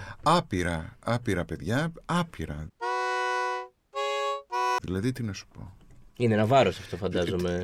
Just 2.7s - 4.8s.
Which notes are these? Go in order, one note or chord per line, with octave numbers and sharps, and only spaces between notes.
F#4 B4
G#4 C#5
F#4 B4